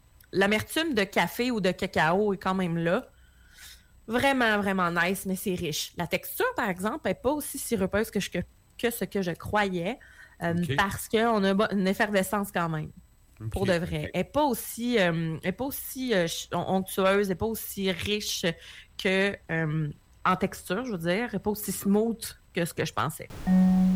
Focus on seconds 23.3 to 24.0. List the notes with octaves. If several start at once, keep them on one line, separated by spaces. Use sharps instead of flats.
F#3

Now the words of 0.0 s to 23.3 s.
L'amertume de café ou de cacao est quand même là. Vraiment, vraiment nice, mais c'est riche. La texture, par exemple, est pas aussi sirupeuse que, je- que, ce que je croyais, euh, parce qu'on a une effervescence quand même pour de vrai. Elle n'est pas aussi, euh, elle est pas aussi euh, ch- onctueuse, elle n'est pas aussi riche que euh, en texture, je veux dire. N'est pas aussi smooth que ce que je pensais.